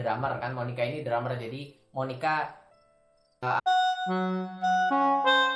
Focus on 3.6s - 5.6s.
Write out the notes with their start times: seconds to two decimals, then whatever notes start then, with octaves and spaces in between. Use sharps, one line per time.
3.66 F#5
4.08 F#3
4.63 F#5
4.91 C#4
5.25 C5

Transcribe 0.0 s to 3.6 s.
drummer kan. Monica ini drummer jadi Monica uh,